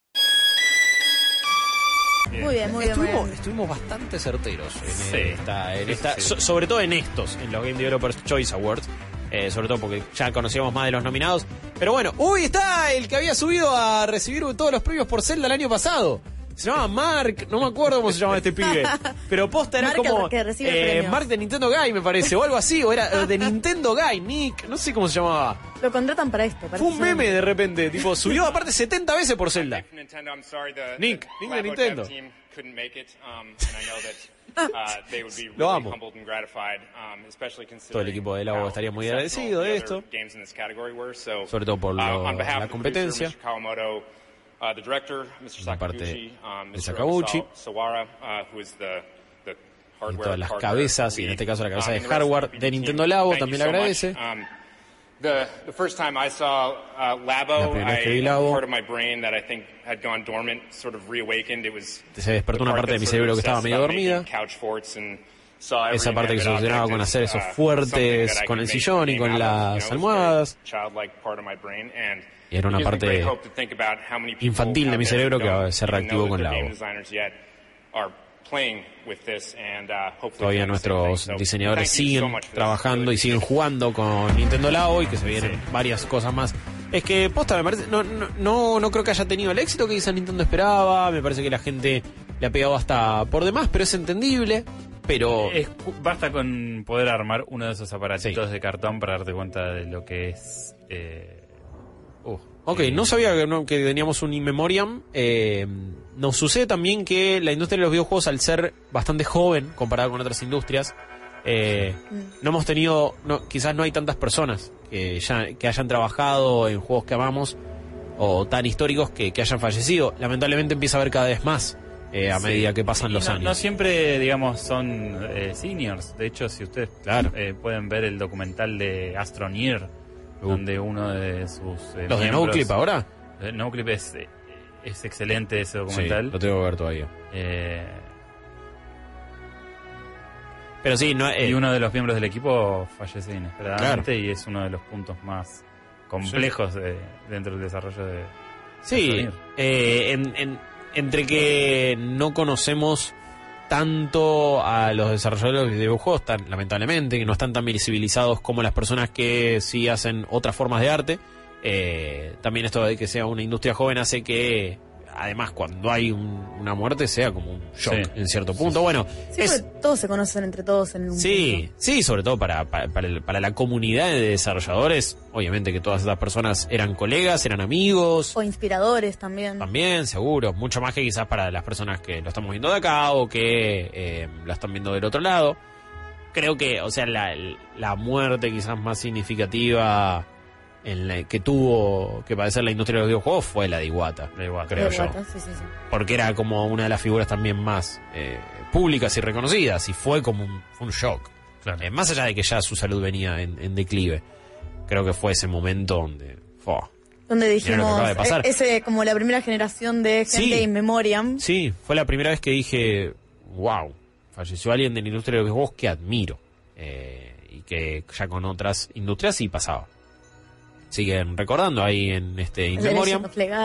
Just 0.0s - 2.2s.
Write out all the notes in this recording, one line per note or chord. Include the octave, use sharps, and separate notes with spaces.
G#6
B6
G#6
D6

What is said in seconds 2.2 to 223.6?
Muy bien, muy bien, Estuvimos, bien. estuvimos bastante certeros en Sí. esta, en Sí, esta sí. so- sobre todo en estos, en los Game Developers Choice Awards. eh, sobre todo porque ya conocíamos más de los nominados. Pero bueno, uy, está el que había subido a recibir todos los premios por Zelda el año pasado. Se llamaba Mark, no me acuerdo cómo se llamaba este pibe. Pero posta era Mark, como. el que recibe eh. Mark de Nintendo Guy, me parece, o algo así, o era de Nintendo Guy, Nick, no sé cómo se llamaba. Lo contratan para esto. para Fue un meme de repente, tipo, subió aparte 70 veces por Zelda. Nick, Nick de Nintendo. um, uh, Lo amo. um, Todo el equipo de Labo estaría muy agradecido de esto. Sobre todo por uh, lo- la competencia. Kawamoto, uh, the director, Mr. Una parte um, de. Sakaguchi. Uh, Y hardware, todas las cabezas, y en este caso la cabeza de hardware de. Nintendo Labo también le agradece. The, the first time I saw uh, Labo, La primera vez que vi Labo. part of my brain that I think had gone dormant sort of reawakened. It was Se despertó una parte de mi cerebro que estaba medio dormida. Esa parte que se obsesionaba con hacer esos uh, fuertes con el sillón y con las almohadas. Y era una parte infantil de mi cerebro que se reactivó con and, uh, hopefully Todavía nuestros diseñadores siguen trabajando y siguen jugando con Nintendo Labo y que se vienen varias cosas más. Es que, posta, me parece, no, no, no, no creo que haya tenido el éxito que quizá Nintendo esperaba, me parece que la gente le ha pegado hasta por demás, pero es entendible, pero... Es- basta con poder armar uno de esos aparatitos de cartón para darte cuenta de lo que es. Eh, uh, Ok, no sabía que, no- que teníamos un In Memoriam. Eh, nos sucede también que la industria de los videojuegos, al ser bastante joven comparada con otras industrias, eh, no hemos tenido, no, quizás no hay tantas personas que, ya, que hayan trabajado en juegos que amamos o tan históricos que, que hayan fallecido. Lamentablemente empieza a haber cada vez más eh, a Sí. medida que pasan Y los no, años. No siempre, digamos, son eh, seniors. De hecho, si ustedes eh, pueden ver el documental de Astroneer, donde uno de sus. eh, ¿Los de Noclip ahora? Eh, Noclip es, eh, es excelente ese Sí, documental. lo tengo que ver todavía. Eh, Pero sí, no, eh, y uno de los miembros del equipo fallece inesperadamente y es uno de los puntos más complejos de- dentro del desarrollo de... Sí, de Souvenir. eh, en- en- entre que no conocemos tanto a los desarrolladores de videojuegos, tan, lamentablemente, que no están tan visibilizados como las personas que sí hacen otras formas de arte. eh, también esto de que sea una industria joven hace que, además, cuando hay un- una muerte, sea como un shock Sí. en cierto punto. Bueno, Sí, es, todos se conocen entre todos en un Sí, punto. sí, sobre todo para, para, para el- para la comunidad de desarrolladores. Obviamente que todas estas personas eran colegas, eran amigos. O inspiradores también. También, seguro. Mucho más que quizás para las personas que lo estamos viendo de acá o que eh, la están viendo del otro lado. Creo que, o sea, la, la muerte quizás más significativa en la que tuvo que padecer la industria de los videojuegos fue la de Iwata, creo De yo. Guata, sí, sí, sí. Porque era como una de las figuras también más eh, públicas y reconocidas y fue como un, fue un shock. Eh, más allá de que ya su salud venía en, en declive. Creo que fue ese momento donde... fue. Donde dijimos, acaba de pasar. eh, ese como la primera generación de gente Sí. in memoriam. Sí, fue la primera vez que dije, wow, falleció alguien de la industria de los videojuegos que admiro. Eh, y que ya con otras industrias sí pasaba. Siguen recordando ahí en este In Memoriam.